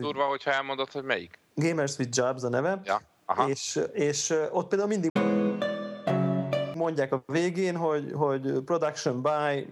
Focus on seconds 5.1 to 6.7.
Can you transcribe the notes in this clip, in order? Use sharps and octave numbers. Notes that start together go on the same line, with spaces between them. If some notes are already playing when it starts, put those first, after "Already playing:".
G#2 E3 G#3 B3 C#5
D5
F#2 C#3 F#3 E5
D5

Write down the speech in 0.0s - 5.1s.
durva, hogyha elmondod, hogy melyik. Gamers with Jobs a neve. Ja. És, és ott például mindig